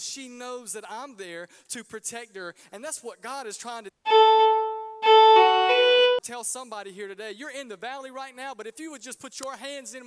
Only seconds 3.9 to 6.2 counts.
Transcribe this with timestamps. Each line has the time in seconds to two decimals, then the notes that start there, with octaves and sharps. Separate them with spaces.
4.06 A4
5.03 A4
5.36 F#4
5.69 B4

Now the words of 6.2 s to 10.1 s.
tell somebody here today. You're in the valley right now, but if you would just put your hands in